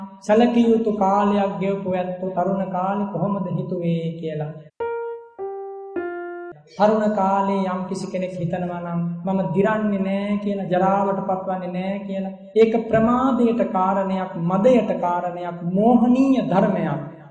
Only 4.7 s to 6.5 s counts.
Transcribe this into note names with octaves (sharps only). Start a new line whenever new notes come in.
A#4
G4
F4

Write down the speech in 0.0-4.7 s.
සැලකිය යුතු කාලයක් ගෙවපු ඇත්තෝ තරුණ කාලේ කොහොමද හිතුවේ කියලා.